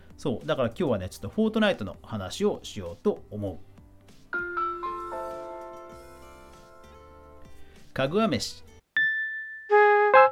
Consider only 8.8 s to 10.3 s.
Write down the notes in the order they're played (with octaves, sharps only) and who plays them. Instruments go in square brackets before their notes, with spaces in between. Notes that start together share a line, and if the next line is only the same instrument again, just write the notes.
[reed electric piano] A6
[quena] G#4
[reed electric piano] C5 G#5 E6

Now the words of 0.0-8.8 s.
そうだから今日はねちょっとフォートナイトの話をしようと思う。かぐわ飯。